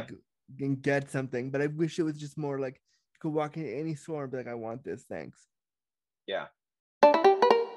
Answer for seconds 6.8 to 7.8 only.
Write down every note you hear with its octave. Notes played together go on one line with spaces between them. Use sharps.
D4
E4
G4
B4
A#4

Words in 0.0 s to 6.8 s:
like, and get something. But I wish it was just more like you could walk into any store and be like, I want this, thanks. yeah